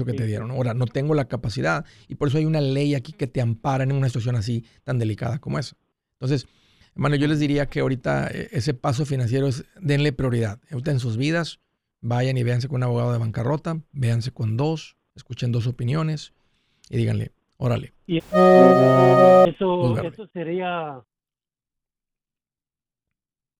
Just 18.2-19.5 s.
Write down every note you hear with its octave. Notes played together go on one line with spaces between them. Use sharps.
F#3 D#5
C3
C3
F#3
F#3